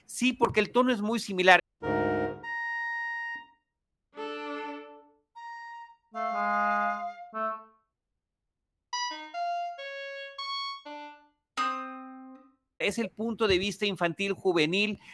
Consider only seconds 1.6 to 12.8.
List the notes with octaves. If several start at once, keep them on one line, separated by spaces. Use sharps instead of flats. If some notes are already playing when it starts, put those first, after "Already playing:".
D2 G#2 A#4
A#5
D4 A4
A#5
A3 F5
G#3
A3
B5
D#4
F5
C#5
C#6
D4
C4 D#6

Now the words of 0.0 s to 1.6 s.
Sí, porque el tono es muy similar.